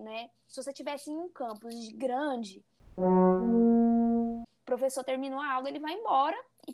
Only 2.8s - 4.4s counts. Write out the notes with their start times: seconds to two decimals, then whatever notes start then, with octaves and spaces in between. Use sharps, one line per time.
2.98 F#3
3.39 A#3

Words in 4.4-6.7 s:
o professor terminou a aula, ele vai embora e